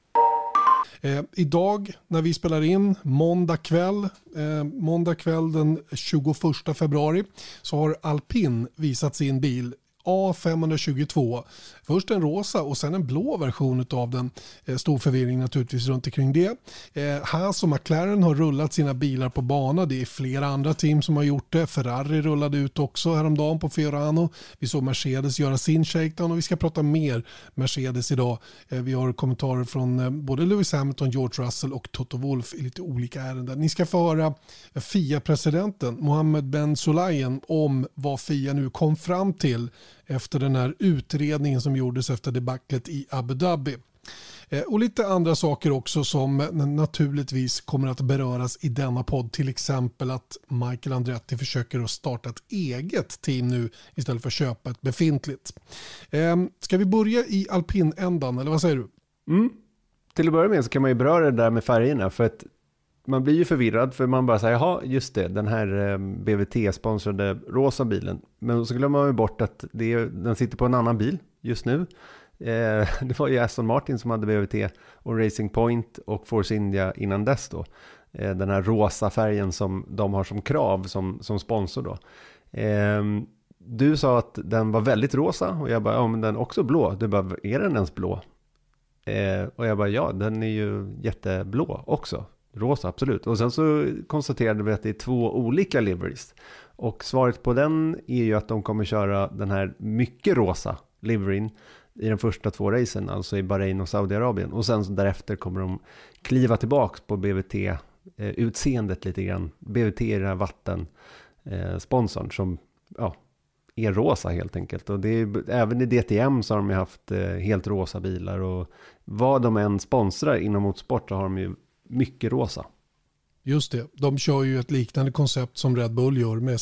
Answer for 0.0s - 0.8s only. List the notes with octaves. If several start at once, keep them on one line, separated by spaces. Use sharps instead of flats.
A#4 D5 G5 A#5
D6
C6